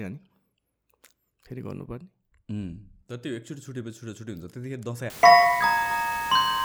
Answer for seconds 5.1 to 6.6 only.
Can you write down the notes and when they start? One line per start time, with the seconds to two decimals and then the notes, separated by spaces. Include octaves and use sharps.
5.23 F5 B5 C#6 A#6 C#7
5.61 A#5 D#6 G#6
5.91 A#5
6.31 C6 G6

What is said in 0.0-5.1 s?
अनि फेरि गर्नुपर्ने। तर त्यो एकचोटि छुटेपछि छुटे छुट्टी हुन्छ। त्यतिखेर दसैँ